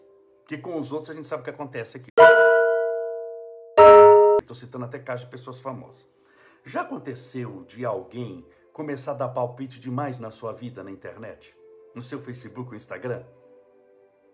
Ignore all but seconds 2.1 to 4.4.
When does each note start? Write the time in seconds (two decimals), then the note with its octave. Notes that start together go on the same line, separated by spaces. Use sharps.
2.18 A#4 E5 B5 F#6
3.78 G#4 D#5 A#5 E6